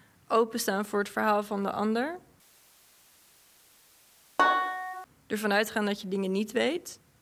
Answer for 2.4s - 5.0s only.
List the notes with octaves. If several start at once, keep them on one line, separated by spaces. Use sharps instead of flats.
F#4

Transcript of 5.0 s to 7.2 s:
Ervan uitgaan dat je dingen niet weet.